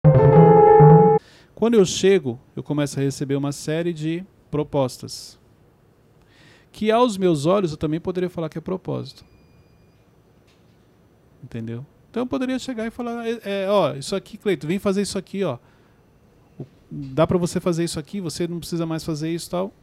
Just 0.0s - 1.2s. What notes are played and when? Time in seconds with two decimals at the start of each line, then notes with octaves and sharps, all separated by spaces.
0.04 D#3 C5
0.14 C3
0.18 A4
0.25 C#3
0.32 E3 G#4
0.46 A4
0.56 G#4
0.67 A4
0.80 D#3
0.90 E3
0.99 F#3